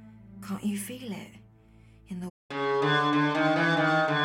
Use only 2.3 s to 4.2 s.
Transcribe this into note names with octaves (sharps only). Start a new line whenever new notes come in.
C#3
D3
D3
D#3
E3
D#3
D3